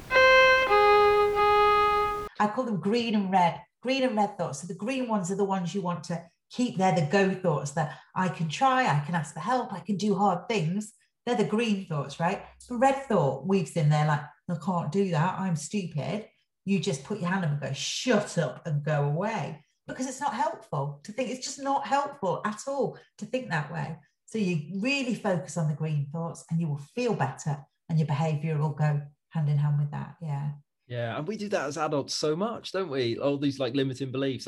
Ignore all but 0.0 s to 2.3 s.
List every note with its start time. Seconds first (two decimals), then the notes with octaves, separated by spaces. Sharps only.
0.12 C5
0.69 G#4
1.35 G#4